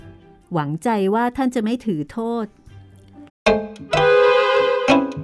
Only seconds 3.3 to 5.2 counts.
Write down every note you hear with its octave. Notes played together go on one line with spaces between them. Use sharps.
G#3 A3 C5
G4 G#4 B4 C5 E5
C4 C#4 E4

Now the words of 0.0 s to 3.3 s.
หวังใจว่าท่านจะไม่ถือโทษท